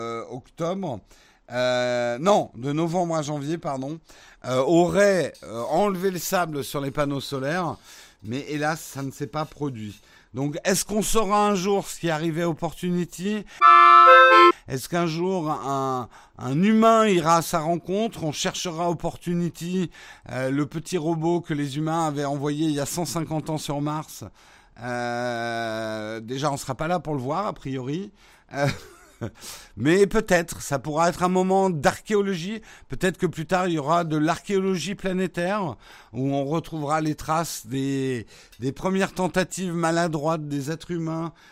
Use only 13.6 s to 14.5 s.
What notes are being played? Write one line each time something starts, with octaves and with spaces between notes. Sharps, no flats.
F4 D6 E6
C5
F4 A4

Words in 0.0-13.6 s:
octobre. non, de novembre à janvier, pardon, aurait enlevé le sable sur les panneaux solaires mais hélas, ça ne s'est pas produit. Donc, est-ce qu'on saura un jour ce qui est arrivé à Opportunity?